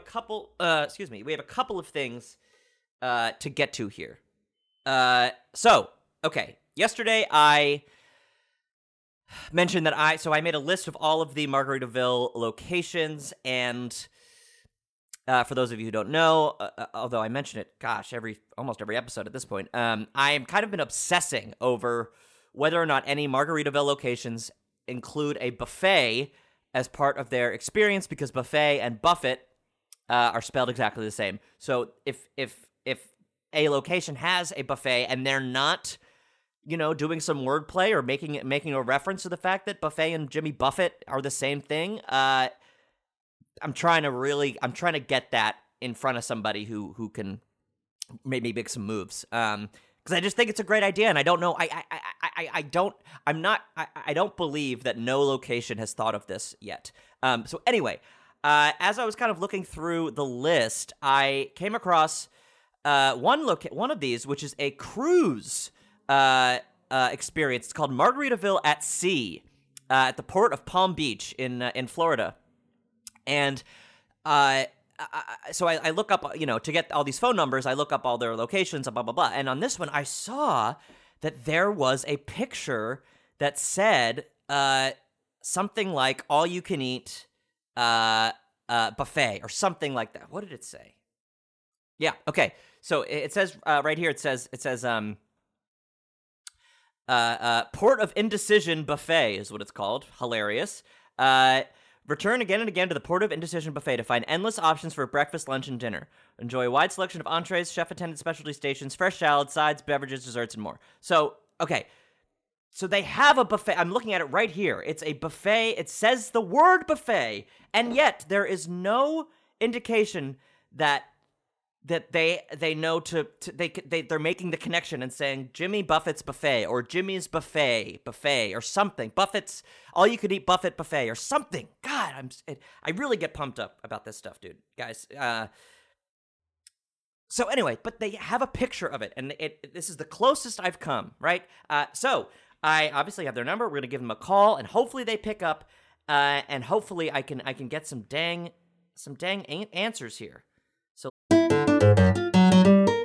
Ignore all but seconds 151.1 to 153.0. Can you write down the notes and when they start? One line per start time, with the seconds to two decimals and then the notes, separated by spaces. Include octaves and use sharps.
151.31 E4
151.50 D3
151.67 D4
151.80 G#2
151.97 F#2
152.15 F4
152.34 F#3
152.52 F#3
152.65 G3
152.87 A#4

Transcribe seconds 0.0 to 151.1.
a couple. Uh, excuse me. We have a couple of things uh, to get to here. Uh, so, okay. Yesterday, I mentioned that I so I made a list of all of the Margaritaville locations and uh, for those of you who don't know, uh, uh, although I mention it, gosh, every almost every episode at this point, um, I'm kind of been obsessing over whether or not any Margaritaville locations include a buffet as part of their experience because buffet and buffet uh, are spelled exactly the same. So if if if a location has a buffet and they're not you know, doing some wordplay or making making a reference to the fact that buffet and Jimmy Buffett are the same thing. Uh, I'm trying to really I'm trying to get that in front of somebody who who can maybe make some moves. Um, because I just think it's a great idea, and I don't know. I I I I, don't. I'm not. I, I don't believe that no location has thought of this yet. Um. So anyway, uh, as I was kind of looking through the list, I came across uh one look one of these, which is a cruise uh, uh experience. It's called Margaritaville at Sea, uh, at the port of Palm Beach in uh, in Florida and I, so I, I, look up, you know, to get all these phone numbers, I look up all their locations, blah blah blah. And on this one, I saw that there was a picture that said uh, something like "all you can eat uh, uh, buffet" or something like that. What did it say? Yeah. Okay. So it says uh, right here. It says it says um, uh, uh, Port of Indecision Buffet is what it's called. Hilarious. Return again and again to the Port of Indecision Buffet to find endless options for breakfast, lunch, and dinner. Enjoy a wide selection of entrees, chef attended specialty stations, fresh salads, sides, beverages, desserts, and more. So, okay. So they have a buffet. I'm looking at it right here. It's a buffet. It says the word buffet, and yet there is no indication that that they they know to, to, they they they're making the connection and saying Jimmy Buffett's buffet or Jimmy's buffet buffet or something Buffett's all you could eat Buffett buffet or something. God, I'm it, I really get pumped up about this stuff, dude, guys. Uh, so anyway, but they have a picture of it, and it, it this is the closest I've come, right? Uh, so I obviously have their number. We're gonna give them a call, and hopefully they pick up, uh, and hopefully I can I can get some dang some dang answers here. So